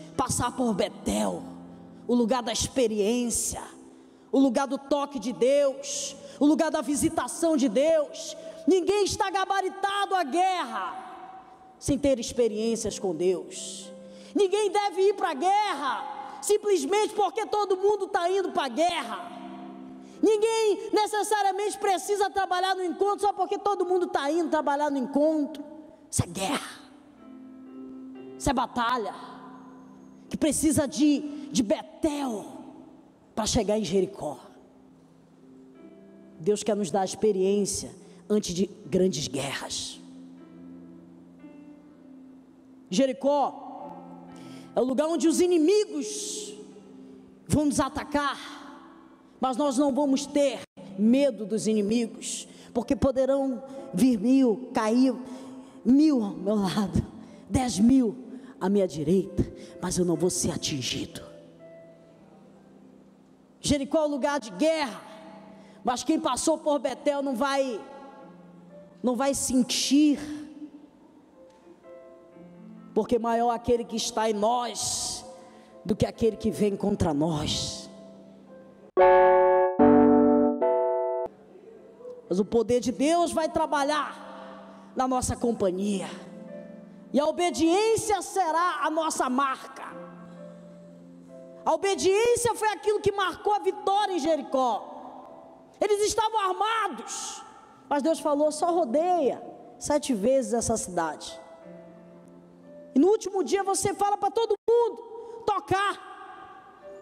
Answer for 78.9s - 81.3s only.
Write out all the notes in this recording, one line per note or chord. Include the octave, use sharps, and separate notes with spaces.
F#4 C#5 F#5 A5
B3 D4 A4 D5 F#5
F#4 B4 E5 A5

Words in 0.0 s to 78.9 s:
passar por Betel o lugar da experiência, o lugar do toque de Deus, o lugar da visitação de Deus. Ninguém está gabaritado à guerra sem ter experiências com Deus. Ninguém deve ir para a guerra simplesmente porque todo mundo está indo para a guerra. Ninguém necessariamente precisa trabalhar no encontro só porque todo mundo está indo trabalhar no encontro. Isso é guerra, isso é batalha, que precisa de de Betel para chegar em Jericó. Deus quer nos dar experiência antes de grandes guerras. Jericó é o lugar onde os inimigos vão nos atacar, mas nós não vamos ter medo dos inimigos, porque poderão vir mil, cair mil ao meu lado, dez mil à minha direita, mas eu não vou ser atingido. Jericó é um lugar de guerra, mas quem passou por Betel não vai não vai sentir, porque maior aquele que está em nós do que aquele que vem contra nós.